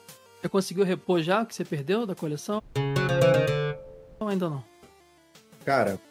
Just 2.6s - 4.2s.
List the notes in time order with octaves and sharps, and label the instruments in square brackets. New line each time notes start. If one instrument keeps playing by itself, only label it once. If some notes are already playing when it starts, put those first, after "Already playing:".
[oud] C#3
F#3
F3
E3
D#3
D3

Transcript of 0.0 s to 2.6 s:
Você conseguiu repor já o que você perdeu da coleção